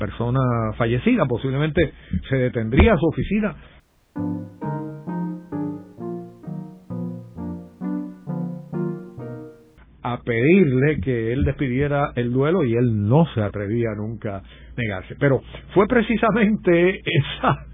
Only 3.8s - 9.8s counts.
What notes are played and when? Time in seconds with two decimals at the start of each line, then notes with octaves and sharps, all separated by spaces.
4.16 G#2 F3 B3 D4
4.61 D3 G#3 D#4 A#4
5.07 F3 G#3 D#4
5.52 G#2 D#3 F#3 D4 G#4
5.98 A#2 F3 A#3 F4
6.43 D#3 F#3 A#3 D#4
6.90 A#2 F3 B3
7.35 F2 F3 A#3 D4
7.81 F#3 B3 D4
8.27 D3 F3 B3
8.73 D#3 F#3 A#3 F4
9.17 B2 A#3 D#4 A#4